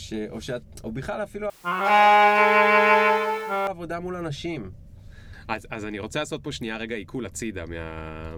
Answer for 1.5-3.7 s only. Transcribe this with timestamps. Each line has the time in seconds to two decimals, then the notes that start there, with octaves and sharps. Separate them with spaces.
1.65 F3
1.72 F#3
1.80 G3
1.87 G#3 G#4
2.41 A4
3.49 G3